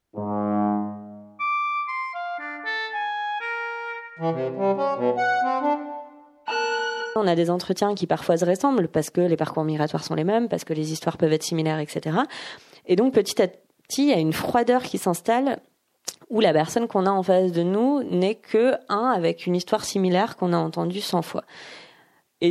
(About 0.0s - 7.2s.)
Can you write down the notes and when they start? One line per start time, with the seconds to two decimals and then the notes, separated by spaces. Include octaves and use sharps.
0.16 G#2
1.40 D6
1.88 C6
2.15 F5
2.39 D4
2.65 A4
2.94 G#5
3.41 A#4
4.19 E3
4.33 C3
4.56 G3
4.77 C#4
4.96 B2
5.17 F#5
5.43 C4
5.62 D4
6.48 A#4 A5 F#6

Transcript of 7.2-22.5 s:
on a des entretiens qui parfois se ressemblent parce que les parcours migratoires sont les mêmes, parce que les histoires peuvent être similaires, etc. Et donc petit à petit, il y a une froideur qui s'installe où la personne qu'on a en face de nous n'est que un avec une histoire similaire qu'on a entendue 100 fois. Et